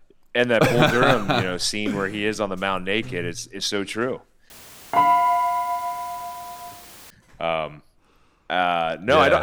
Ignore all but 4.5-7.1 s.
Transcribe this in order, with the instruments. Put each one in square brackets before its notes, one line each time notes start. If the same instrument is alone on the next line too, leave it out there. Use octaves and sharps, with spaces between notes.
[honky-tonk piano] F5 B5